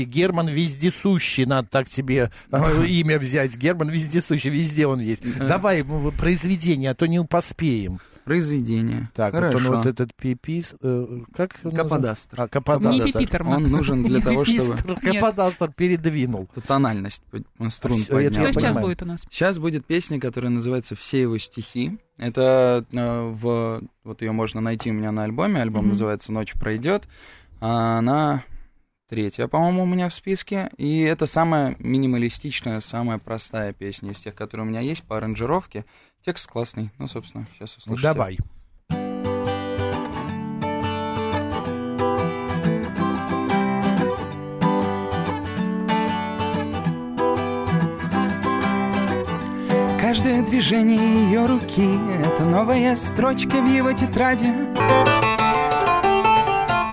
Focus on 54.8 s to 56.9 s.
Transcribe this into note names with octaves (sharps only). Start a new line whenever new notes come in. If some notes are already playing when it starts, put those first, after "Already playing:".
Already playing: A2 G3
C4
A3 D4
A3
D3 A3
C4
A3 D4
G4
F4
A3 G4
A4
D3
G4
A3 F4